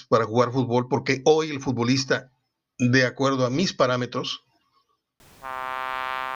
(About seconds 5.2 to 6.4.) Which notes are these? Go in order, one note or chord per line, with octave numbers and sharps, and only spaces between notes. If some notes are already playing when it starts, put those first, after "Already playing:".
C3